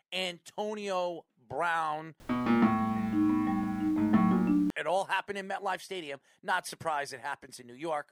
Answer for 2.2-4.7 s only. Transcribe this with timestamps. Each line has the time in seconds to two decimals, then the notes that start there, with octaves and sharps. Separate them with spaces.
2.29 B2 B3
2.46 A#2 G#3
2.62 A2 B3
2.79 G3
2.96 G3
3.13 D#4
3.30 B3
3.47 G3
3.63 G3
3.80 D#4
3.96 G#2 A3
4.13 A2 F#3
4.31 A#2 F#4
4.47 D4